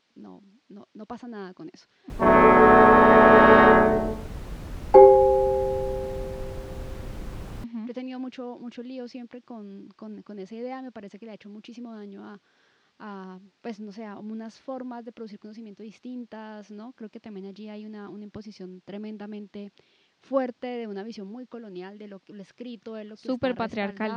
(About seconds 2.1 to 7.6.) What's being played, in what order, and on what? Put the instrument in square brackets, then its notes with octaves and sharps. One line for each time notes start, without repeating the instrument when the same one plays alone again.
[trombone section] B1 E2 A2 D3 F#3 A3
[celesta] G4 C5 G#5